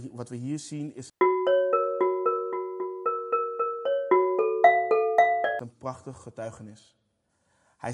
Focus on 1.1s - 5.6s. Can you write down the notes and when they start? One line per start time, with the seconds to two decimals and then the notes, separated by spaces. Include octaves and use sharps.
1.21 F#4
1.47 C#5
1.73 A#4
2.01 F#4
2.26 A#4
2.53 F#4
2.80 F#4
3.06 A#4
3.32 A#4
3.59 A#4
3.85 C#5
4.11 F#4
4.39 A4
4.64 F5
4.91 A4
5.18 F5
5.44 D5